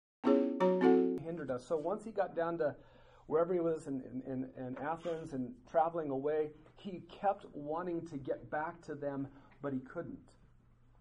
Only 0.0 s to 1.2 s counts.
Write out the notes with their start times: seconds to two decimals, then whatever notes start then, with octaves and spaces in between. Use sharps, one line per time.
0.24 B3 C#4 E4 F4 G#4 C#5
0.60 F#3 F#4 C#5 A#5
0.81 C4 E4 F#4 A4 F#5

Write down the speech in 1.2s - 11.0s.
hindered us. So once he got down to wherever he was in, in, in Athens and traveling away, he kept wanting to get back to them, but he couldn't.